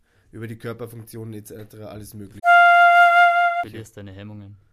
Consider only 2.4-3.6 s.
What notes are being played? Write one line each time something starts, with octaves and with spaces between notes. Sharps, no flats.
F5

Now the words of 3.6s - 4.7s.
Du verlierst deine Hemmungen.